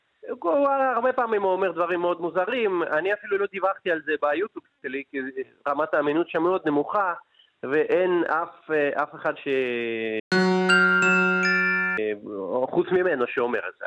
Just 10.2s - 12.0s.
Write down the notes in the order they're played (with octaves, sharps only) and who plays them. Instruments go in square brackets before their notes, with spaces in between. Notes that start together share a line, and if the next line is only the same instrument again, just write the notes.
[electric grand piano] F#3 [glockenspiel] F#6
[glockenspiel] F6 G6 F7
[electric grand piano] F#3 [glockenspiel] E7
[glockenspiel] A6 D7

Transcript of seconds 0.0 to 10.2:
הוא הרבה פעמים הוא אומר דברים מאוד מוזרים, אני אפילו לא דיווחתי על זה ביוטיוב שלי, כי רמת האמינות שם מאוד נמוכה. ואין אף, אף אחד ש...